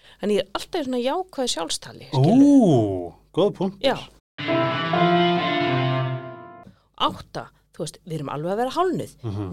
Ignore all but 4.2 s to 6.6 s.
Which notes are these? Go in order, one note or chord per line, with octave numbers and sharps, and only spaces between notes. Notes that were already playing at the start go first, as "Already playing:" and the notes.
D3
C3 E4
D3
E3
E3
F3 F4
F3
D3 F4
D3
C3